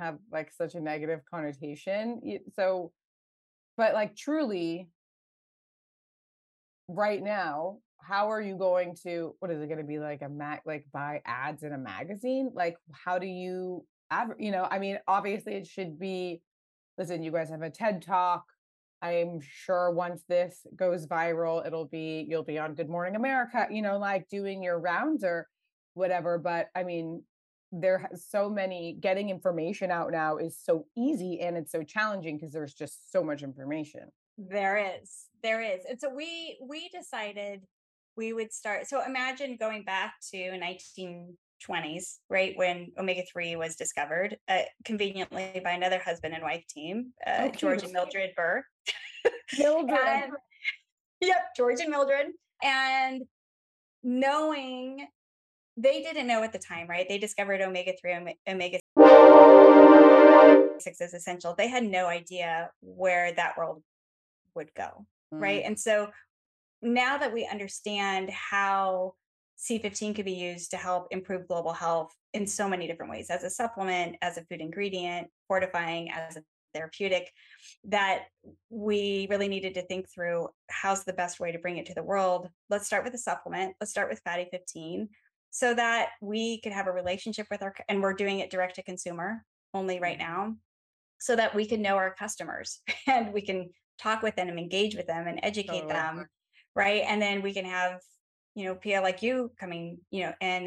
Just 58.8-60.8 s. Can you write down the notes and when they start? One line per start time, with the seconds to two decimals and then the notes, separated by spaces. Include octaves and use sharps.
58.97 D4 D#4 G4 A#4 C5 D5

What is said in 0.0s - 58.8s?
have like such a negative connotation so but like truly right now how are you going to what is it going to be like a mag like buy ads in a magazine? Like how do you you know i mean obviously it should be listen you guys have a ted talk. I'm sure once this goes viral it'll be you'll be on good morning america you know like doing your rounds or whatever but i mean there has so many getting information out now is so easy and it's so challenging because there's just so much information. There is there is and so we we decided we would start so imagine going back to 1920s right when omega-3 was discovered uh, conveniently by another husband and wife team uh, george and mildred burr Mildred. And- yep george and mildred and knowing they didn't know at the time, right? They discovered omega 3 omega